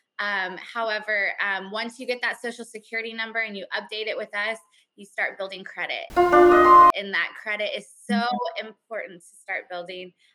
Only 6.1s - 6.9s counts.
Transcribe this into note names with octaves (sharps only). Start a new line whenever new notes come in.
F4
D4
D#5
C6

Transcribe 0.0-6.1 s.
Um, however, um, once you get that social security number and you update it with us, you start building credit.